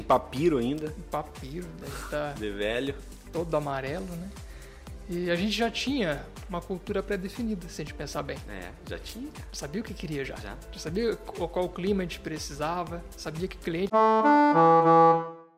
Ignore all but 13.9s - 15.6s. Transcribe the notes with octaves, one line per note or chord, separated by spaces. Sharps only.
A3
D4
E3
E3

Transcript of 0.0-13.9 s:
Em papiro ainda, um papiro, deve estar de velho. todo amarelo, né? E a gente já tinha uma cultura pré-definida, se a gente pensar bem. É, já tinha. Sabia o que queria já. Já. sabia qual, qual clima a gente precisava, sabia que cliente